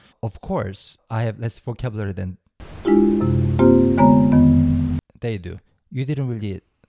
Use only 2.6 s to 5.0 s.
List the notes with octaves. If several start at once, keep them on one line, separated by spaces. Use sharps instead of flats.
G#3 D4 E4 F4 G4
F#2 C3
A#3 C4 F4 G4 C5
D3 G#3 B3 C#5 A#5
F2 D#3 B3